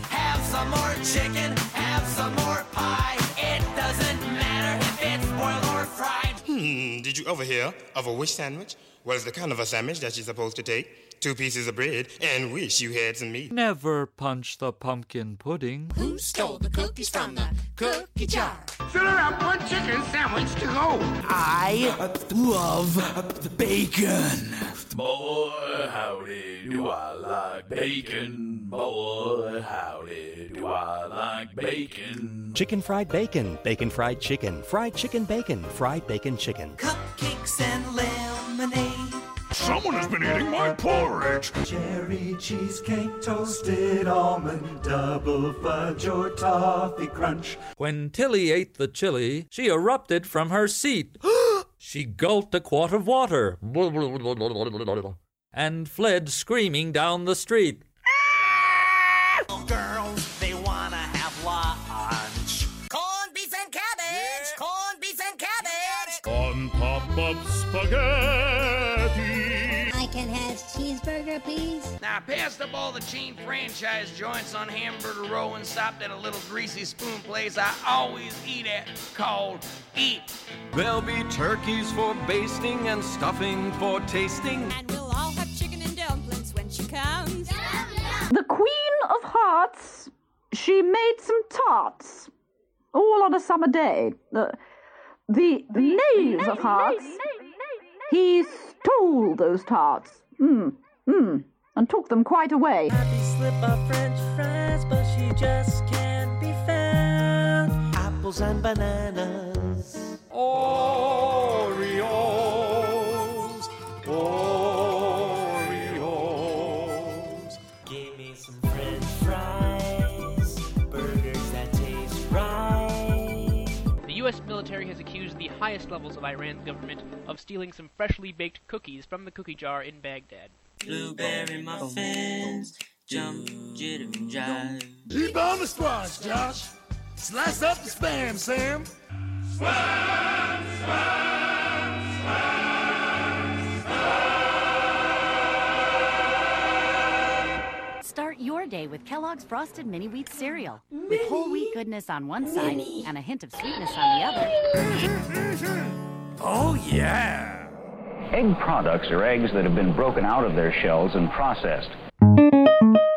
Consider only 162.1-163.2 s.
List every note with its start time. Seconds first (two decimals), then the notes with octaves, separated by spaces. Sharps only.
162.22 G#2
162.38 D4
162.53 C#4
162.66 D#5
162.81 A3
162.95 D#5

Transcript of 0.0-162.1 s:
Have some more chicken, have some more pie. It doesn't matter if it's boiled or fried. Hmm, did you ever hear of a wish sandwich? Well, it's the kind of a sandwich that you're supposed to take two pieces of bread and wish you had some meat. Never punch the pumpkin pudding. Who stole the cookies from the cookie jar? Fill her up one chicken sandwich to go. I love the bacon. Boy, howdy, do I like bacon. Boy, howdy, do I like bacon. Chicken fried bacon, bacon fried chicken, fried chicken bacon, fried bacon chicken. Cupcakes and lemonade. Someone has been eating my porridge. Cherry cheesecake, toasted almond, double fudge or toffee crunch. When Tilly ate the chili, she erupted from her seat. she gulped a quart of water and fled screaming down the street. Girls, they wanna have lunch. Corned beef and cabbage! Yeah. Corned beef and cabbage! On top of spaghetti. I can have cheeseburger, please. Now, past up all the chain franchise joints on Hamburger Row and stopped at a little greasy spoon place I always eat at called Eat. There'll be turkeys for basting and stuffing for tasting. And we'll all have chicken and dumplings when she comes. The Queen of Hearts, she made some tarts, all on a summer day. Uh, the the knave of hearts, he stole those tarts, mm, mm, and took them quite away. Happy slip of French fries, but she just can't be found. Apples and bananas. Oreos, Oreos. Give me some French fries, burgers that taste right. The U.S. military has accused the highest levels of Iran's government of stealing some freshly baked cookies from the cookie jar in Baghdad. Blueberry muffins, jump, jitter, and jive. Keep on the squash, Josh. Slice up the spam, Sam. Spam, spam, spam, spam. Start your day with Kellogg's Frosted Mini Wheat Cereal. With whole wheat goodness on one side and a hint of sweetness on the other. Oh, yeah. Egg products are eggs that have been broken out of their shells and processed.